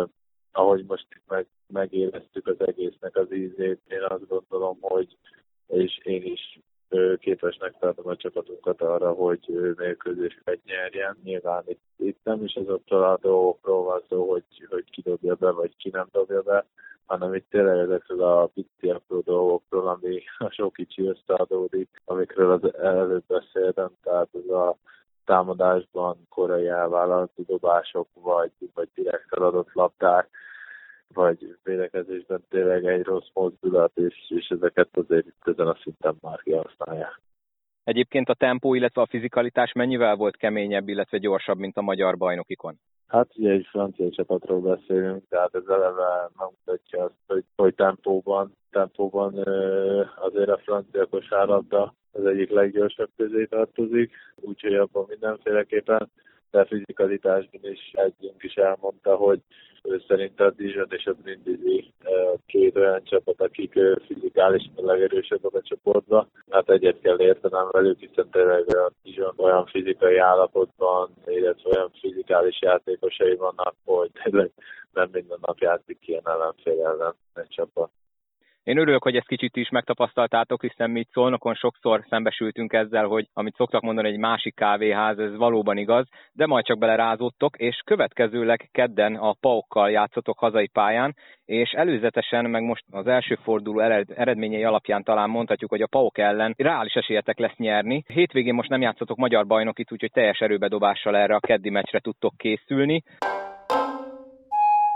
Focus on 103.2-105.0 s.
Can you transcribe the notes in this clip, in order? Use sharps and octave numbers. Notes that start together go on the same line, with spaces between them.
G3
C4 C#4 C5
G#5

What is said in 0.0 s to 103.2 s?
ahogy most meg, megéreztük az egésznek az ízét, én azt gondolom, hogy és én is képesnek tartom a csapatunkat arra, hogy mérkőzéseket nyerjen. Nyilván itt, itt nem is azoktól a dolgokról van szó, hogy, hogy ki dobja be, vagy ki nem dobja be, hanem itt tényleg ezekről a pici apró dolgokról, ami a sok kicsi összeadódik, amikről az előbb beszéltem, tehát ez a támadásban korai elvállalati dobások, vagy, vagy direkt adott labdák, vagy védekezésben tényleg egy rossz mozdulat, és, és ezeket azért itt ezen a szinten már kihasználják. Egyébként a tempó, illetve a fizikalitás mennyivel volt keményebb, illetve gyorsabb, mint a magyar bajnokikon? Hát ugye egy francia csapatról beszélünk, tehát ez eleve megmutatja azt, hogy, hogy tempóban, tempóban azért a francia kosárlabda az egyik leggyorsabb közé tartozik, úgyhogy abban mindenféleképpen de fizikalitásban is együnk is elmondta, hogy ő szerint a Dijon és a Brindisi két olyan csapat, akik fizikálisan legerősebbek a csoportba. Hát egyet kell értenem velük, hiszen tényleg a Dijon olyan fizikai állapotban, illetve olyan fizikális játékosai vannak, hogy tényleg nem minden nap játszik ilyen ellenfél ellen egy csapat. Én örülök, hogy ezt kicsit is megtapasztaltátok, hiszen mi itt Szolnokon sokszor szembesültünk ezzel, hogy amit szoktak mondani, egy másik kávéház, ez valóban igaz, de majd csak belerázottok, és következőleg kedden a Paukkal játszotok hazai pályán, és előzetesen, meg most az első forduló eredményei alapján talán mondhatjuk, hogy a Pauk ellen reális esélyetek lesz nyerni. Hétvégén most nem játszotok magyar bajnokit, úgyhogy teljes erőbedobással erre a keddi meccsre tudtok készülni.